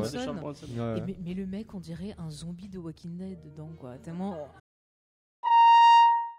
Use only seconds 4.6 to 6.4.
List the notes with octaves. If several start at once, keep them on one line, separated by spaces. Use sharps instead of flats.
A#5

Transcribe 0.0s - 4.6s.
Bronson. Charles Bronson. Ouais. Et mais, mais le mec, on dirait un zombie de Walking Dead dedans, quoi. Tellement.